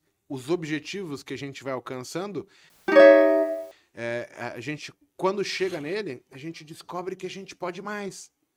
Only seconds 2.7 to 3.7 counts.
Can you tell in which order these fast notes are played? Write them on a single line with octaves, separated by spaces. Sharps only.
G4 D#4 C#5 E5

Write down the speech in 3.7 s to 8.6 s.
é, a gente, quando chega nele, a gente descobre que a gente pode mais,